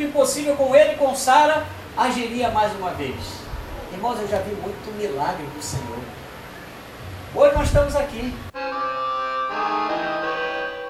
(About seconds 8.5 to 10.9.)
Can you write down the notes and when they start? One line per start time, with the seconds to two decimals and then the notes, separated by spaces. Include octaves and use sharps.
8.55 C#4 C5
8.72 C4 D6
9.50 D#3 A3 G#4
9.88 E3 D#5 G5
10.23 B4 C#5 G5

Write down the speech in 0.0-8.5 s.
impossível com ele e com Sara, agiria mais uma vez. Irmãos, eu já vi muito milagre do Senhor. Hoje nós estamos aqui,